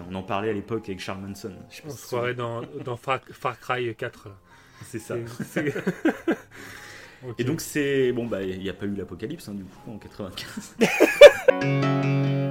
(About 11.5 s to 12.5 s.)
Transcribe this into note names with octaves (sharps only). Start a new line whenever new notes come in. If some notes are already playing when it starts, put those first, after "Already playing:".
Already playing: F#3 C#4 F#4 B4
C#3 C#5
F#3 C#4 E5
C#3
F#3 C#4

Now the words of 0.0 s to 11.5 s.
hein. On en parlait à l'époque avec Charles Manson. Je sais pas On si se tu te croirait dans, dans Far, Far Cry 4. là. souviens. C'est ça. Et donc c'est bon bah il n'y a pas eu l'apocalypse hein, du coup en 95.